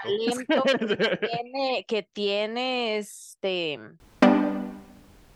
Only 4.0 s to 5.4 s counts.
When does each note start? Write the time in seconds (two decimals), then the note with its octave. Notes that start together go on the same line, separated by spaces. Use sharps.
4.22 G3 B3 D4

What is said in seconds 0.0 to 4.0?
talento que tiene, que tiene este